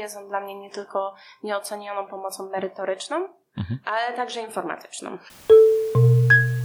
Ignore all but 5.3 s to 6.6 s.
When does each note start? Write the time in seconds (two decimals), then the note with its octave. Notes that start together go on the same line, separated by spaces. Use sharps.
5.50 A4
5.95 B2
6.30 G#6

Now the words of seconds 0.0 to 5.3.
Jest on dla mnie nie tylko nieocenioną pomocą merytoryczną, Mhm. ale także informatyczną.